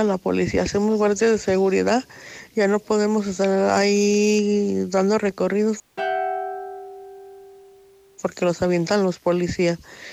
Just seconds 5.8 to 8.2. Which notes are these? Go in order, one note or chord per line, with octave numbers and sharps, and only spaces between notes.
G4 E5 F#5 G5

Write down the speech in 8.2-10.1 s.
porque los avientan los policías.